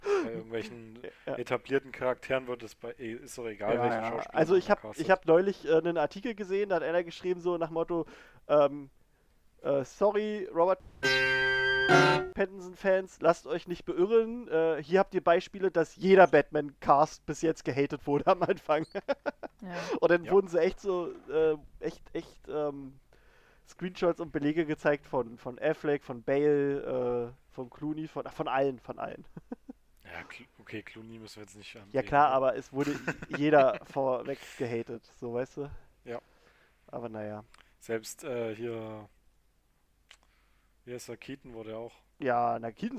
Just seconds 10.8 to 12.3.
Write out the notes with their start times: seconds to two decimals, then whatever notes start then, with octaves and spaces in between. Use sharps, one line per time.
11.03 C3 G4 G6
11.89 E2 D3 C#4 F#4 F5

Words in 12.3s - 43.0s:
Pattinson-Fans, lasst euch nicht beirren. Äh, hier habt ihr Beispiele, dass jeder Batman-Cast bis jetzt gehatet wurde am Anfang. Ja. Und dann Ja. wurden sie echt so, äh, echt, echt ähm, Screenshots und Belege gezeigt von, von Affleck, von Bale, äh, von Clooney, von, ach, von allen, von allen. Ja, okay, Clooney müssen wir jetzt nicht Ja klar, ne? aber es wurde jeder vorweg gehatet, so weißt du? Ja. Aber naja. Selbst äh, hier. Wie heißt er? Keaton wurde auch. Ja, na Keaton